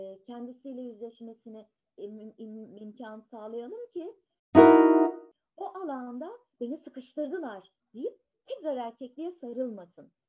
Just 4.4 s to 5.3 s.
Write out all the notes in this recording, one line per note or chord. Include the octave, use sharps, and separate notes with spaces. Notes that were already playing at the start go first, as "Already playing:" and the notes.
D#4 E4 F#4 A#4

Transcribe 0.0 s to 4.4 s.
kendisiyle yüzleşmesini im, im, imkan sağlayalım ki